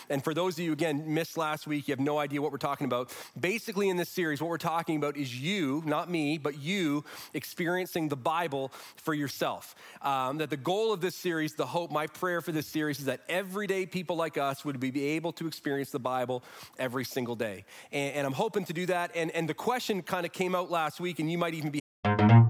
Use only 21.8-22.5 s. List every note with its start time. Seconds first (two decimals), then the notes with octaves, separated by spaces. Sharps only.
22.05 G#2
22.19 G#2
22.29 A#2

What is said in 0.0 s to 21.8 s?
And for those of you, again, missed last week, you have no idea what we're talking about. Basically, in this series, what we're talking about is you, not me, but you experiencing the Bible for yourself. Um, that the goal of this series, the hope, my prayer for this series is that everyday people like us would be able to experience the Bible every single day. And, and I'm hoping to do that. And, and the question kind of came out last week, and you might even be